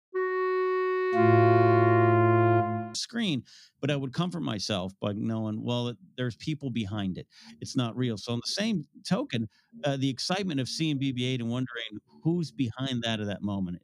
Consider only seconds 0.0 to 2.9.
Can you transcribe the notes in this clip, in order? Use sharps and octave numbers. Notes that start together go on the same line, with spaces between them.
F#4
A2 F4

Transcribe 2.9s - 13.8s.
screen. But I would comfort myself by knowing, well, there's people behind it. It's not real. So on the same token, uh, the excitement of seeing BB-8 and wondering who's behind that at that moment.